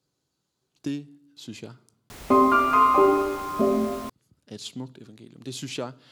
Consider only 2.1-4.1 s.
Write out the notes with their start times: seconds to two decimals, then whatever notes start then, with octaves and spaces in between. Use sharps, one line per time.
2.30 C4 G4 D5 C6 D#6
2.52 D6 F6
2.73 C6 D#6
2.94 D4 G4 D5 G5 C6 D#6
3.59 A3 C4 G4 D5 F5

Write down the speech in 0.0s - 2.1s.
Det synes jeg